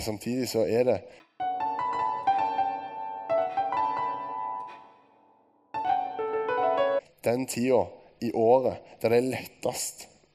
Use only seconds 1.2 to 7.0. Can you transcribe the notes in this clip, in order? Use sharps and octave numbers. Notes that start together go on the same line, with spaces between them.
F#5
A5
B5
B5
A5
G5
A5
G5
E5
F#5
G5
B5
A5
B5
A5
F#5
G5
A4
A4
B4
F#5
E5
C#5